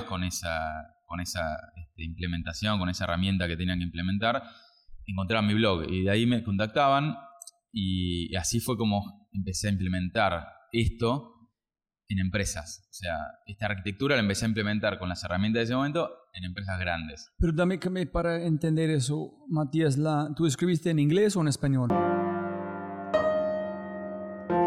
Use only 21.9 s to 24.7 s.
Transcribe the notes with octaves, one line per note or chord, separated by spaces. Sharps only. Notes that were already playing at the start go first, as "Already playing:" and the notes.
Already playing: G2 F3 D5
D#5
F3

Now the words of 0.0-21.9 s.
con esa, con esa este, implementación, con esa herramienta que tenían que implementar, encontraban mi blog y de ahí me contactaban y así fue como empecé a implementar esto en empresas. O sea, esta arquitectura la empecé a implementar con las herramientas de ese momento en empresas grandes. Pero me para entender eso, Matías, la, ¿tú escribiste en inglés o en español?